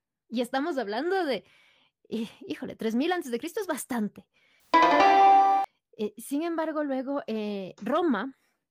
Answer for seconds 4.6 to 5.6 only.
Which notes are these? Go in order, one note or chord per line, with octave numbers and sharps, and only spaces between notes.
E4
F3
D4
G4